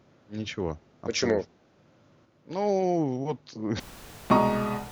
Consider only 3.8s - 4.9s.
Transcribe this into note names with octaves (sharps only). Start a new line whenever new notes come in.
C2 B2 G#3 D#5 A#5 C#6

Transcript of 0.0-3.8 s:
ли? Ничего. Почему? Абсолютно. Ну, вот